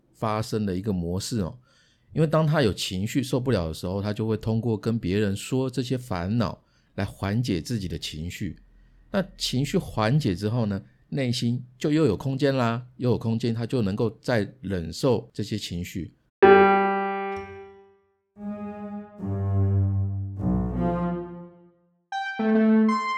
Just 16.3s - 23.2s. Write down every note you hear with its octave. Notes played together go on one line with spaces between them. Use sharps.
G3
G#3
G2
B1
F3
G5
A3
A3
C6